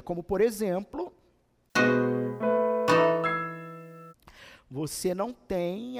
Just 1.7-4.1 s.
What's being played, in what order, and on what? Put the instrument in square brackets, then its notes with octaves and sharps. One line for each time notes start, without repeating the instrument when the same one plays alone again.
[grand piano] B2 G#3 B3 [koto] F#4 C5 D#5
[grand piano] A3 B4
[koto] E3 D#4 A4 [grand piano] C#6 A6
[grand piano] E6 G#6 C7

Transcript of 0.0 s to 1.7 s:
como por exemplo,